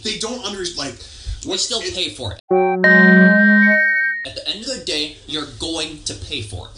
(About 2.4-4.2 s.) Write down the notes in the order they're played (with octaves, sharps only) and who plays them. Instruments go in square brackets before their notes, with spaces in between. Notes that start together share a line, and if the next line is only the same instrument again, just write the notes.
[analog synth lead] F#3 [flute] G5
[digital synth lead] G#3 [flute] G6 [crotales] A#6
[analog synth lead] C#7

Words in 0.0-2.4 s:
They don't understand like We still pay for it.